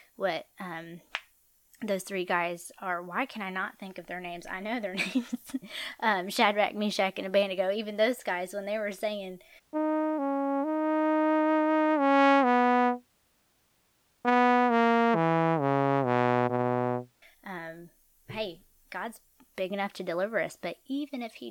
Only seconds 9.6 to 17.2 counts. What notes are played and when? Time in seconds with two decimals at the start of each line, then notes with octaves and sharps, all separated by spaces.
9.74 D#4
10.19 C#4
10.64 D#4
11.99 C#4
12.44 B3
14.26 B3
14.70 A#3
15.15 E3
15.60 C#3
16.05 B2
16.50 B2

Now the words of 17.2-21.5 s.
um, "Hey, God's big enough to deliver us," but even if He